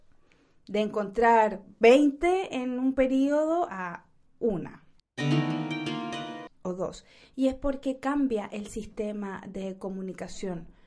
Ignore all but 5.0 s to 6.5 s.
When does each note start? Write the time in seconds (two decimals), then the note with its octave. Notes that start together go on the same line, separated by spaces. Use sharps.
5.18 D3 B3 D#5 G5
5.31 D#3 E3 A3 D#4
5.50 A#3
5.71 G5
5.86 A#3 F4
6.12 B4 D#5